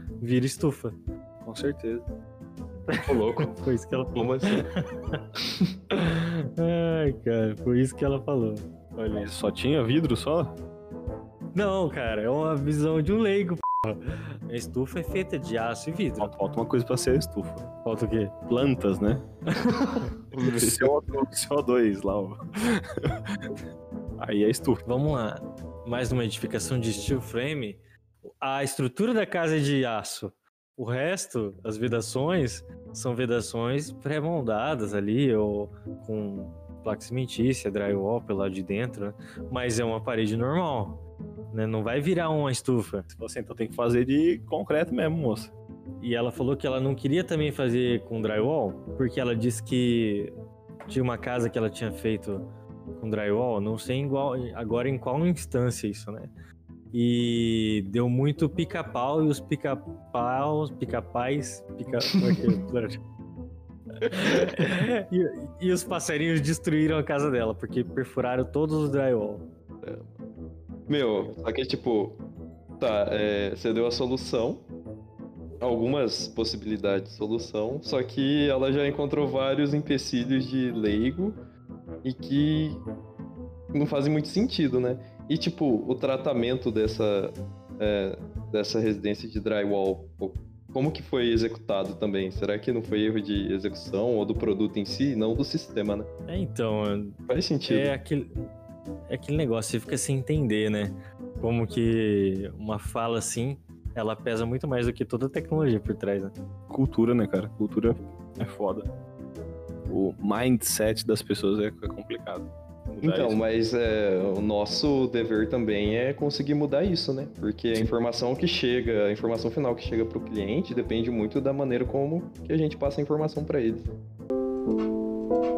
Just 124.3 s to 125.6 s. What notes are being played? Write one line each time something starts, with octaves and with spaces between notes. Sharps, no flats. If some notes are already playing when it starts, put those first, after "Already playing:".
Already playing: C4 G4 C5
A3 E4 A4
B3 E4 B4 F5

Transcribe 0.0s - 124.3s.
vira estufa. Com certeza. Ô, louco. Foi isso que ela falou. Como assim? Ai, cara, foi isso que ela falou. Olha isso. Só tinha vidro só? Não, cara, é uma visão de um leigo, porra. A estufa é feita de aço e vidro. Falta, falta uma coisa pra ser a estufa. Falta o quê? Plantas, né? CO2, CO2 lá. ó. Aí é estufa. Vamos lá. Mais uma edificação de steel frame. A estrutura da casa é de aço. O resto, as vedações, são vedações pré-moldadas ali, ou com placa cimentícia, drywall pelo lado de dentro, né? mas é uma parede normal. Né? Não vai virar uma estufa. Você então tem que fazer de concreto mesmo, moça. E ela falou que ela não queria também fazer com drywall, porque ela disse que tinha uma casa que ela tinha feito com drywall, não sei igual, agora em qual instância isso, né? E deu muito pica-pau e os pica-paus, pica-pais, pica... é é? e, e os passarinhos destruíram a casa dela, porque perfuraram todos os drywall. Meu, só que tipo, tá, é, você deu a solução, algumas possibilidades de solução, só que ela já encontrou vários empecilhos de leigo e que não fazem muito sentido, né? E tipo, o tratamento dessa, é, dessa residência de drywall, como que foi executado também? Será que não foi erro de execução ou do produto em si, não do sistema, né? É, então, Faz sentido. é aquele, é aquele negócio, você fica sem entender, né? Como que uma fala assim, ela pesa muito mais do que toda a tecnologia por trás, né? Cultura, né, cara? Cultura é foda. O mindset das pessoas é, é complicado. Então, isso. mas é, o nosso dever também é conseguir mudar isso, né? Porque a informação que chega, a informação final que chega para o cliente depende muito da maneira como que a gente passa a informação para eles.